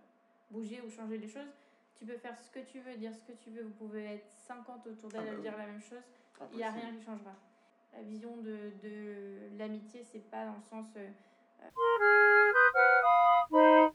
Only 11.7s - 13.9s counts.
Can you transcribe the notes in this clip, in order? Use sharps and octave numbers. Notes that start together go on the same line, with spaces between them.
A#4 C6
G#4 F6
B4 C6 D#6 G6
B4 C5 F#5 F6
F5 B5 D#6
D#4 C5 B5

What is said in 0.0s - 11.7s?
bouger ou changer les choses, tu peux faire ce que tu veux, dire ce que tu veux, vous pouvez être 50 autour d'elle Ah bah à oui. dire la même chose il n'y a rien qui changera. La vision de, de l'amitié, c'est pas dans le sens euh,